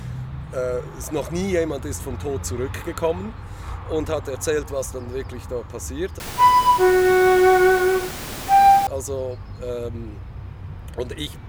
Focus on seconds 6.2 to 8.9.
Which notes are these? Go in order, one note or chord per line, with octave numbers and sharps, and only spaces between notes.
B5
F#4
G5